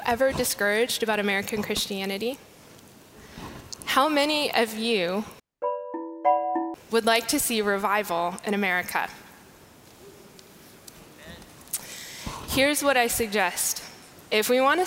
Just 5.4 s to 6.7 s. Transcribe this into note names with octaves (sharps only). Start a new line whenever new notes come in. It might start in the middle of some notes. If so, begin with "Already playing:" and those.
B4 D5 B5
E4
D5 F#5 B5
E4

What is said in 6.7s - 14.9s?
would like to see revival in America? Here's what I suggest if we want to